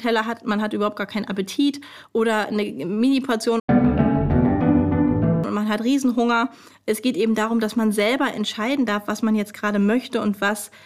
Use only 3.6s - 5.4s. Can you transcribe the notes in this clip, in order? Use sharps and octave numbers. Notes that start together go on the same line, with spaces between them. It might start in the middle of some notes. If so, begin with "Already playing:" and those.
D3 G3 B3
D2
D3 A3 C#4
F#1
E2 B2
G2
E3 B3 D4
F#2
E3 B3 D4
A1
E3 A3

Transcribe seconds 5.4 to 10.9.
und man hat Riesenhunger. Es geht eben darum, dass man selber entscheiden darf, was man jetzt gerade möchte und was